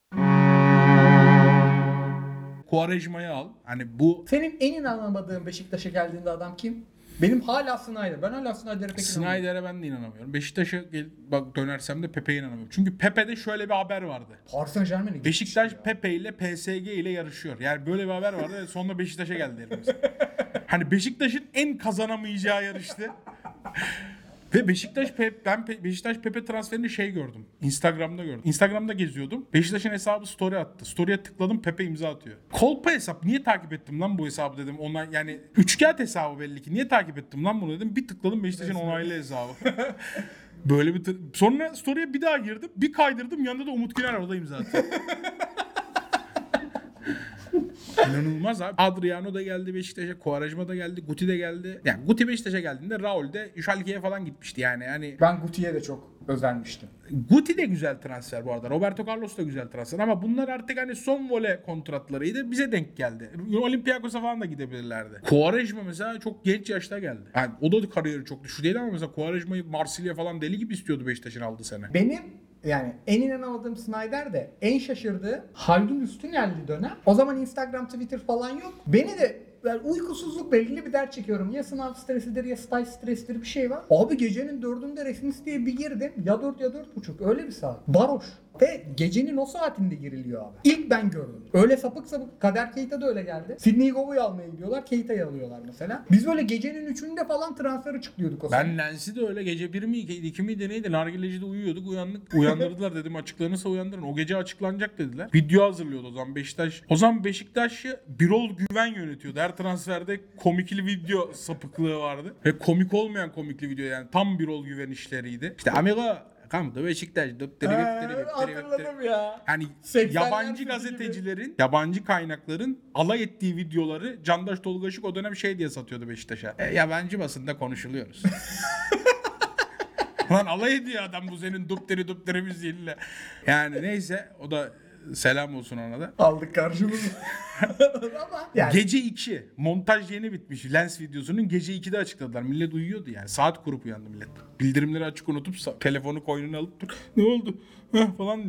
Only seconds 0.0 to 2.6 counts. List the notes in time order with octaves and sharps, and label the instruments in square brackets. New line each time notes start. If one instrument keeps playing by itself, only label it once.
[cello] C#3 F#3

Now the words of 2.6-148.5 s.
Quaresma'yı al. Hani bu Senin en inanamadığın Beşiktaş'a geldiğinde adam kim? Benim hala Snyder. Ben hala Snyder'e pek. Snyder'e ben de inanamıyorum. Beşiktaş'a gel, bak dönersem de Pepe'ye inanamıyorum. Çünkü Pepe'de şöyle bir haber vardı. Paris Saint Germain'e Beşiktaş Pepe ile PSG ile yarışıyor. Yani böyle bir haber vardı. Sonunda Beşiktaş'a geldi elimiz. hani Beşiktaş'ın en kazanamayacağı yarıştı. Ve Beşiktaş Pep, ben Pe- Beşiktaş Pepe transferini şey gördüm. Instagram'da gördüm. Instagram'da geziyordum. Beşiktaş'ın hesabı story attı. Story'e tıkladım Pepe imza atıyor. Kolpa hesap. Niye takip ettim lan bu hesabı dedim. Ona yani üçkağıt hesabı belli ki. Niye takip ettim lan bunu dedim. Bir tıkladım Beşiktaş'ın onaylı hesabı. Böyle bir tır- Sonra story'e bir daha girdim. Bir kaydırdım. Yanında da Umut Güler orada imza atıyor. İnanılmaz abi. Adriano da geldi Beşiktaş'a, Quaresma da geldi, Guti de geldi. Yani Guti Beşiktaş'a geldiğinde Raul de Schalke'ye falan gitmişti yani. Yani Ben Guti'ye de çok özenmiştim. Guti de güzel transfer bu arada. Roberto Carlos da güzel transfer ama bunlar artık hani son vole kontratlarıydı. Bize denk geldi. Olympiakos'a falan da gidebilirlerdi. Quaresma mesela çok genç yaşta geldi. Yani o da kariyeri çok düşük değil ama mesela Quaresma'yı Marsilya falan deli gibi istiyordu Beşiktaş'ın aldığı sene. Benim yani en inanamadığım Snyder de en şaşırdığı Haldun Üstünel'li dönem. O zaman Instagram, Twitter falan yok. Beni de ben uykusuzluk belli bir dert çekiyorum. Ya sınav stresidir ya staj stresidir bir şey var. Abi gecenin dördünde resim diye bir girdim. Ya dört ya dört buçuk. Öyle bir saat. Baroş. Ve gecenin o saatinde giriliyor abi. İlk ben gördüm. Öyle sapık sapık. Kader Keita da öyle geldi. Sydney Gova'yı almaya gidiyorlar. Keita'yı alıyorlar mesela. Biz böyle gecenin üçünde falan transferi çıkıyorduk o. Ben Lens'i de öyle gece 1 mi 2 miydi neydi nargileci de uyuyorduk uyandık. Uyandırdılar dedim açıklanırsa uyandırın. O gece açıklanacak dediler. Video hazırlıyordu o zaman Beşiktaş. O zaman Beşiktaş'ı Birol Güven yönetiyordu. Her transferde komikli video sapıklığı vardı. Ve komik olmayan komikli video yani tam Birol Güven işleriydi. İşte amigo come to Beşiktaş. Döpteri, döpteri. hatırladım ya. Hani 80'ler yabancı filmi gazetecilerin, yabancı kaynakların alay ettiği videoları Candaş Tolgaşık o dönem şey diye satıyordu Beşiktaş'a. E, yabancı basında konuşuluyoruz. Lan alay ediyor adam bu senin dupteri dupteri müziğiyle. Yani neyse o da selam olsun ona da. Aldık karşımıza. Ama yani Gece 2 montaj yeni bitmiş. Lens videosunun gece 2'de açıkladılar. Millet uyuyordu yani. Saat kurup uyandı millet. Bildirimleri açık unutup telefonu koynuna alıp dur. Ne oldu? Heh, falan